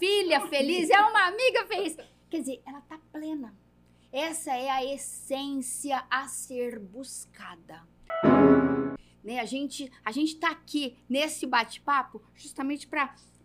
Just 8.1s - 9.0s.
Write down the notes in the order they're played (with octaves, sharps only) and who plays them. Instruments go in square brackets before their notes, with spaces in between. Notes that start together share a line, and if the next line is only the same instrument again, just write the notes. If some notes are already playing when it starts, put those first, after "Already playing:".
Already playing: [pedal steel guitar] E5 F#5
[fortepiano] E2 C3 E3 G#3 C#4